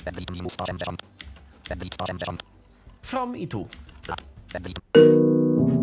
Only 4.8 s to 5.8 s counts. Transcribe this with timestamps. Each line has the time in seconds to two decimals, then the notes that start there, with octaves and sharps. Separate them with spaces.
4.95 D#3 F#3 B3 A#4
5.56 F#1 E2 C3